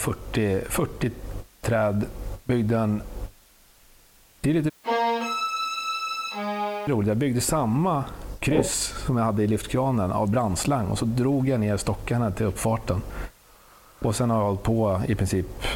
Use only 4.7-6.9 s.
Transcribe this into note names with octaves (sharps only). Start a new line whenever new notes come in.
A#3
E6
G#3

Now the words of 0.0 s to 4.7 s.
40, 40 träd. Byggde en... Det är lite